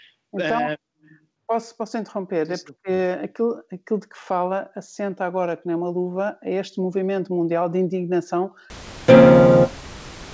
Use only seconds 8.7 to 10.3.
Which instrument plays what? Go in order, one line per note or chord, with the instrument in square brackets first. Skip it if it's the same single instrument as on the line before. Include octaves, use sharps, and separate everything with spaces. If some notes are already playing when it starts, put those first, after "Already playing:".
[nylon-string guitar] D#2 C#3 F3 C4